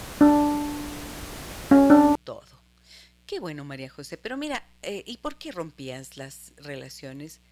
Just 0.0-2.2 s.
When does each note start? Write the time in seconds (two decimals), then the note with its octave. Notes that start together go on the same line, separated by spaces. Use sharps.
0.21 D4
1.71 C#4
1.90 D4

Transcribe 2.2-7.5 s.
todo. Qué bueno, María José. Pero mira, eh, ¿y por qué rompías las relaciones?